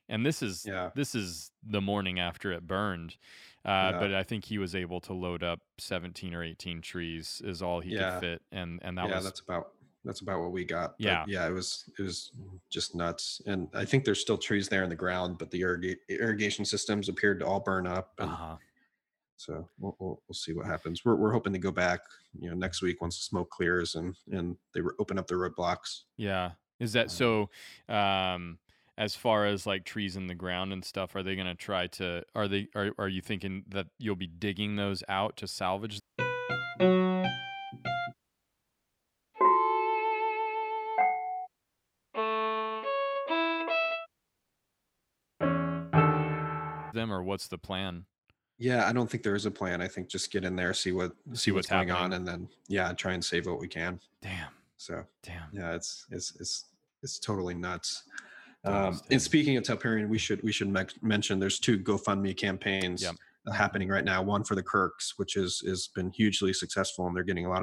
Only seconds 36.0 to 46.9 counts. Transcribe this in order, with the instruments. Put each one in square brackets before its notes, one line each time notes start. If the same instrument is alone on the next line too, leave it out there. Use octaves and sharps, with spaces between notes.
[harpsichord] B4
F5
F#3
G5
F5
[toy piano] F4 F#4 [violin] A4
[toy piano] F#5 G5
[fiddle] A3
C#5
E4
E5
[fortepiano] E2 C#4
D#2 D3 D#3 A4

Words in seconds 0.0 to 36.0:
And this is Yeah. this is the morning after it burned, uh, Yeah. but I think he was able to load up seventeen or eighteen trees is all he Yeah. could fit, and and that yeah, was that's about that's about what we got. But Yeah. yeah, it was it was just nuts. And I think there's still trees there in the ground, but the irriga- irrigation systems appeared to all burn up. And uh-huh. So we'll, we'll we'll see what happens. We're we're hoping to go back, you know, next week once the smoke clears and and they re- open up the roadblocks. Yeah. Is that so um as far as like trees in the ground and stuff, are they going to try to are they are are you thinking that you'll be digging those out to salvage